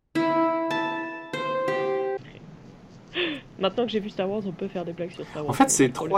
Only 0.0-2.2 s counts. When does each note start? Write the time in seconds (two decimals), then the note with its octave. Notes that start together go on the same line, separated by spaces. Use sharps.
0.15 E4
0.71 A5
1.33 C5
1.68 G4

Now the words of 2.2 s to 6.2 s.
Maintenant que j'ai vu Star Wars, on peut faire des blagues sur Star Wars. En fait, c'est problème.